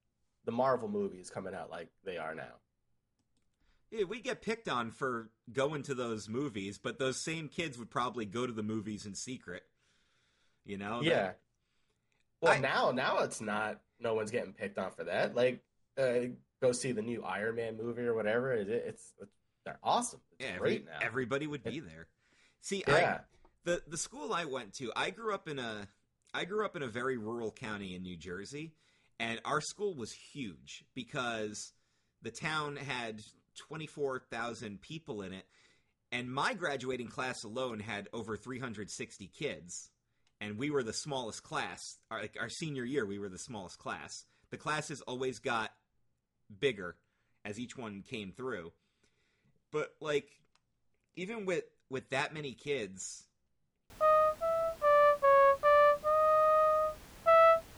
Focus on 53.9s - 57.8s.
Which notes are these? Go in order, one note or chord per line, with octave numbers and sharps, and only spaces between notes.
D#5
E5
D5
C#5
D5
D#5
E5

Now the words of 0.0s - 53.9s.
the Marvel movies coming out like they are now. Yeah, we get picked on for going to those movies, but those same kids would probably go to the movies in secret. You know? Yeah. Well, I- now now it's not. No one's getting picked on for that. Like, uh, go see the new Iron Man movie or whatever. It, it's, it's they're awesome. It's yeah, every- now. everybody would be there. See, yeah. I the the school I went to, I grew up in a I grew up in a very rural county in New Jersey, and our school was huge because the town had 24,000 people in it, and my graduating class alone had over 360 kids, and we were the smallest class. Our, like our senior year, we were the smallest class. The classes always got bigger as each one came through. But like even with with that many kids,